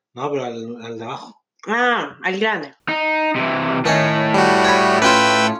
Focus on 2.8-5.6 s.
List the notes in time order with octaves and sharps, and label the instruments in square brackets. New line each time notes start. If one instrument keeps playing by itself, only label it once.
[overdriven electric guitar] D#4
C3 E3
[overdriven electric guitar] A2 A3 [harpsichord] D#3 C#4
[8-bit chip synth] G3 F#4
[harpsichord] C#5 B5
[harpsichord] C#4 F4 [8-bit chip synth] B4 G5 E6